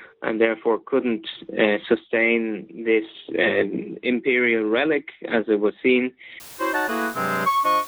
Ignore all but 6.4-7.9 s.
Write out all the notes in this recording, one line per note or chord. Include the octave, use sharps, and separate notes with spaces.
C#4 E4 F#4 C5
D#4 F#4 C#5 F#5 A5
A3 A#3 E4 F#4 G#4 B4
G2 C3 F#3 G#3 C4
C#6
F3 D4 D#5 C#6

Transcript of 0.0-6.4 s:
and therefore couldn't uh, sustain this um, imperial relic as it was seen